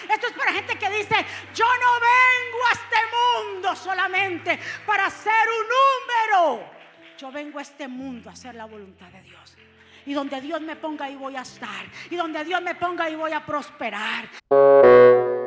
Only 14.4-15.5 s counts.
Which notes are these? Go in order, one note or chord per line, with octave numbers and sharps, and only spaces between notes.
C#3
B2